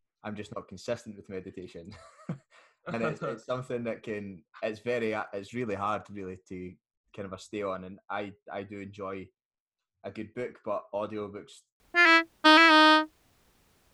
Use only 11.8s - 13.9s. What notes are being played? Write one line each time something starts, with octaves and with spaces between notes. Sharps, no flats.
F4
E4
D#4
E4
D#4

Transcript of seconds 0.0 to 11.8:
I'm just not consistent with meditation. and it's, it's something that can. It's very. It's really hard, really, to kind of stay on. And I I do enjoy a good book, but audiobooks